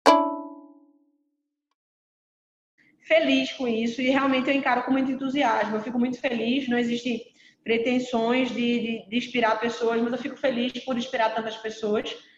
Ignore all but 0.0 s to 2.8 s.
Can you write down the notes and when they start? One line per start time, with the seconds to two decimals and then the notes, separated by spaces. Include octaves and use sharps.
0.06 C#4 D4 E4